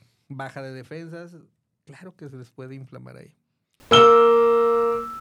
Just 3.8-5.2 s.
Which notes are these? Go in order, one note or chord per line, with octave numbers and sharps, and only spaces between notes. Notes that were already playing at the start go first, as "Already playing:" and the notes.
A#3 E6 G7